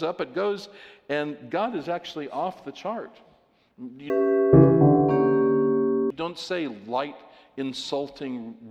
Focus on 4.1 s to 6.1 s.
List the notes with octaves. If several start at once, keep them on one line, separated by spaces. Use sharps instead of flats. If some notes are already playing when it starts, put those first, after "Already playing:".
Already playing: C#4 G4 B4 E5
C#3 E3
D3
A#3 C#4 G4 C#5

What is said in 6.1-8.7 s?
don't say light, insulting,